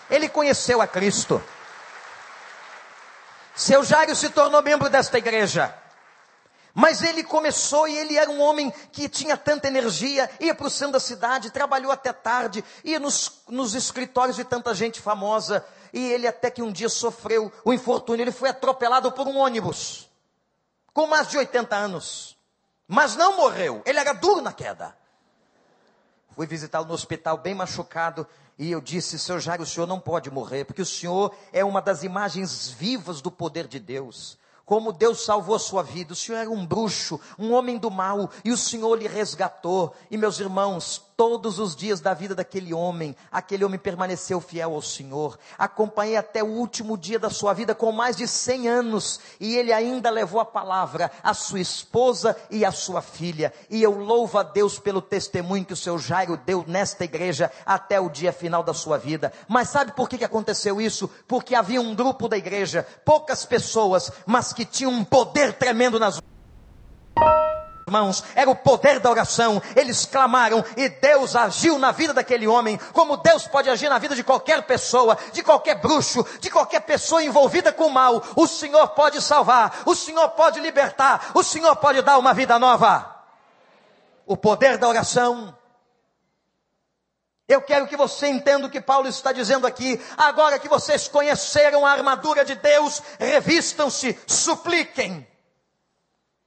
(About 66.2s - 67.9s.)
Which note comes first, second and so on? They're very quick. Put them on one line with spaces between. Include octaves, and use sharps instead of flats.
A#5 D#5 E6